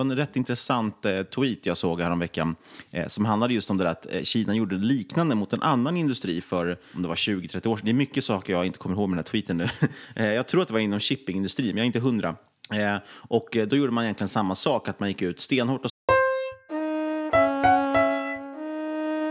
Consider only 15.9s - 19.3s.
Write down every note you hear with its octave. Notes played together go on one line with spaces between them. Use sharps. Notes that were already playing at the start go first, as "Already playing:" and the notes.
C5
D#4
C#4 E5
F#5
E5
D#4